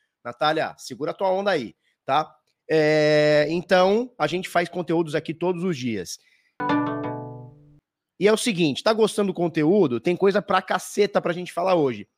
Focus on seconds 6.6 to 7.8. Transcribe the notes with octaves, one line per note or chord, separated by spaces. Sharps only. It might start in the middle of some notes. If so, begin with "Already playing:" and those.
Already playing: D3 G3 B3
B2 D4
A3
B2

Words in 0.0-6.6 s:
Natália, segura tua onda aí, tá? É, então, a gente faz conteúdos aqui todos os dias.